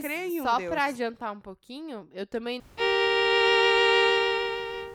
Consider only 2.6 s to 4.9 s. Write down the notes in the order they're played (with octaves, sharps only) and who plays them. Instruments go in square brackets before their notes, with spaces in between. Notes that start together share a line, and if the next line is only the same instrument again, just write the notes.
[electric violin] G4 A#4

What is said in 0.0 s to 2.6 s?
um só Deus. pra adiantar um pouquinho, eu também